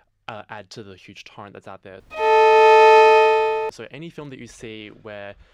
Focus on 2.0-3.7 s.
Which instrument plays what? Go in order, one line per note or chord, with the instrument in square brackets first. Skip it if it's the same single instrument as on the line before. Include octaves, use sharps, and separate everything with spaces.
[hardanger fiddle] A4 D#5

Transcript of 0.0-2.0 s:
uh, add to the huge torrent that's out there.